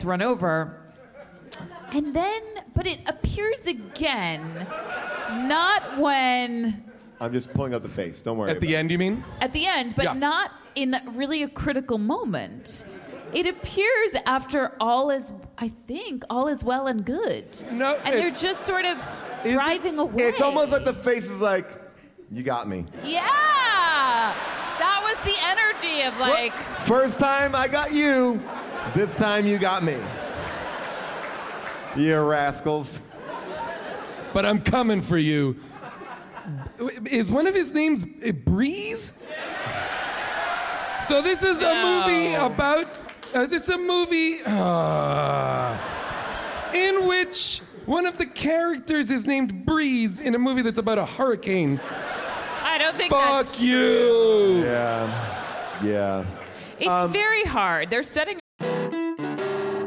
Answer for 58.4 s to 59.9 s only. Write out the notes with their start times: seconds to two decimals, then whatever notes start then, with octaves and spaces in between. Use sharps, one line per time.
58.61 E3 G3 A#3 B4
58.92 E4
59.19 D3 F#4
59.38 G#2 F#4 G4 D#5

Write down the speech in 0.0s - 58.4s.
run over. And then, but it appears again, not when I'm just pulling up the face. Don't worry. At the about end, you mean? at the end, but Yeah. not in really a critical moment. It appears after all is, I think, all is well and good. No, and they're just sort of Is it- driving away. It's almost like the face is like, you got me. Yeah, that was the energy of like. First time I got you, this time you got me. You rascals. But I'm coming for you. Is one of his names uh, Breeze? So this is a No. movie about. Uh, this is a movie uh, in which one of the characters is named Breeze in a movie that's about a hurricane. I don't think Fuck that's you. Yeah. Yeah. It's Um, very hard. They're setting